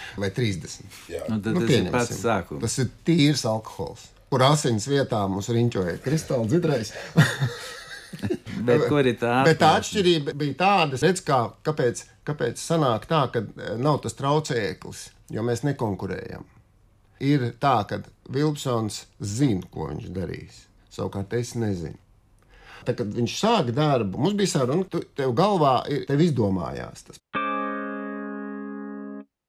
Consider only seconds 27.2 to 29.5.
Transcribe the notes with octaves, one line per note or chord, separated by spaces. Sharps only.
G#3 C#4 C5 D6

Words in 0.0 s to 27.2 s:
vai 30. Jā. nu, tad Nu, tas ir pats sākums. Tas ir tīrs alkohols. Kur asins vietā mums riņķoja kristāli dzidrais. Bet kur ir tā? Bet tā atšķirība bija tāda, redz, kā, kāpēc, kāpēc sanāk tā, ka eh, nav tas traucēklis, jo mēs nekonkurējam. Ir tā, ka Vilpsons zina, ko viņš darīs. Savukārt es nezinu. Tad, kad viņš sāka darbu, mums bija saruna, ka tev galvā ir, tev izdomājās tas